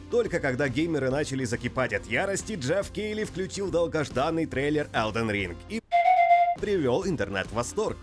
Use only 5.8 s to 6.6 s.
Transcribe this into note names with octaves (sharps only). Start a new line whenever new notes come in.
F5
F#5
F5
F5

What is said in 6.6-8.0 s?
привел интернет в восторг.